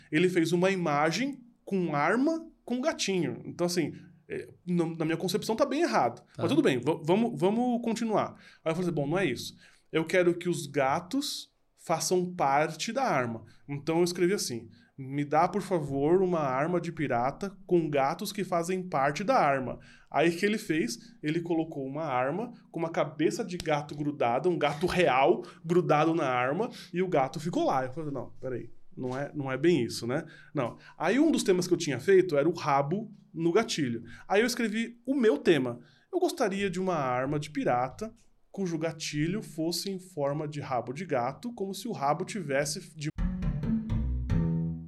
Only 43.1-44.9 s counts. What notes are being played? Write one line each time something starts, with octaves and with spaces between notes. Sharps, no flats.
F#3
D3
A3
B1
E2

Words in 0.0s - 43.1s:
Ele fez uma imagem com arma com gatinho. Então, assim, é, na minha concepção tá bem errado. Mas tudo bem, va- vamos, vamos continuar. Aí eu falei assim, bom, não é isso. Eu quero que os gatos façam parte da arma. Então eu escrevi assim: me dá, por favor, uma arma de pirata com gatos que fazem parte da arma. Aí que ele fez? Ele colocou uma arma com uma cabeça de gato grudada, um gato real grudado na arma, e o gato ficou lá. Eu falei: não, peraí. Não é, não é bem isso, né? Não. Aí um dos temas que eu tinha feito era o rabo no gatilho. Aí eu escrevi o meu tema. Eu gostaria de uma arma de pirata cujo gatilho fosse em forma de rabo de gato, como se o rabo tivesse de